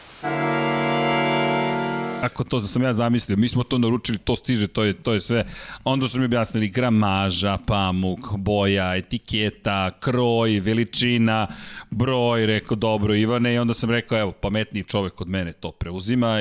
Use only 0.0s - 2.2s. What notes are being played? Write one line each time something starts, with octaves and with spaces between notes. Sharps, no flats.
D3 F#3 A#3 E4 A#4 F5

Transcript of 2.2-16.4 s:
Kako to sam ja zamislio, mi smo to naručili, to stiže, to je, to je sve. Onda su mi objasnili gramaža, pamuk, boja, etiketa, kroj, veličina, broj, rekao dobro Ivane i onda sam rekao, evo, pametniji čovek od mene to preuzima